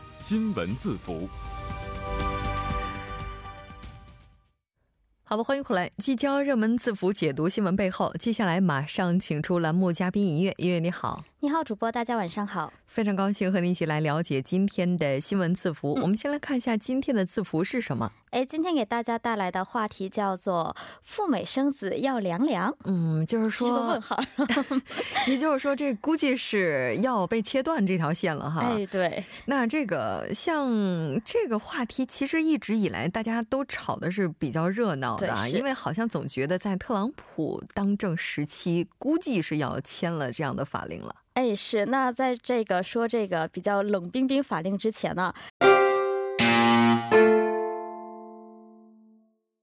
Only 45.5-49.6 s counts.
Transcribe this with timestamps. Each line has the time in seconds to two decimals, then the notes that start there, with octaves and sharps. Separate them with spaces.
45.61 G4 C5 F5
46.40 A#2
47.12 A3 F4 A4